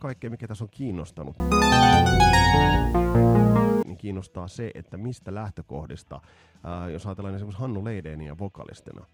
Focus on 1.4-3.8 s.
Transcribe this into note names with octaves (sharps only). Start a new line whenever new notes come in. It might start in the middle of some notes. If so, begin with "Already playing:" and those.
Already playing: C#2 F3 B3
G#3 D#6
A5
B2 G5
F#5
F2 G5
F#5
G1
G#5
F2 A#5
D3
A#1
F3
A#2
G#3
A#3